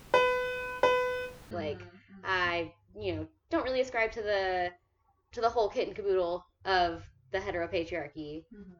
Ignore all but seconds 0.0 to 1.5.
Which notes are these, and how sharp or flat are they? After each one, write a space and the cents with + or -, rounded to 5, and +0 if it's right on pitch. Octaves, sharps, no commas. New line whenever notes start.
B4 +20
B4 +20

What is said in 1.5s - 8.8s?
Like Mhm, mhm. I, you know, don't really ascribe to the to the whole kit and caboodle of the heteropatriarchy, Mhm.